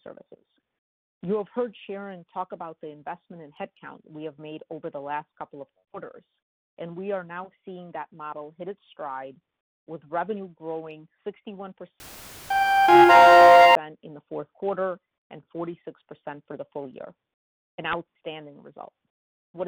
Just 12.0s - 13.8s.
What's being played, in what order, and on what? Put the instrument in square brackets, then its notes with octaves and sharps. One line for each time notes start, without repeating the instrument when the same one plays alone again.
[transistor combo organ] G5
F4 G#5
[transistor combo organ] C5 [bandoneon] F5 A#5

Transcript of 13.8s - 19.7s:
in the fourth quarter and 46% for the full year. An outstanding result. What